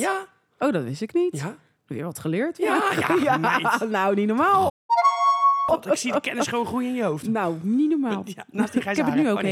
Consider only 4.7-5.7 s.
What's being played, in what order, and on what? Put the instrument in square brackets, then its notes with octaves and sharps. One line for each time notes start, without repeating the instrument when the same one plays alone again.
[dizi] A#5
F5
C#6